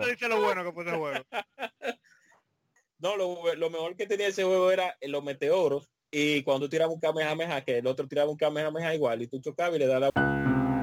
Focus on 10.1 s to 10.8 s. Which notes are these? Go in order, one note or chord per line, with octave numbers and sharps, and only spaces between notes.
C#2 F#6
C3